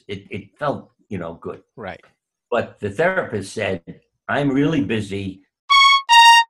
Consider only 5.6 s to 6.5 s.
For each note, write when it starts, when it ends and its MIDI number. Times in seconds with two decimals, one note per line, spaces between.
5.70 5.97 85
6.09 6.38 82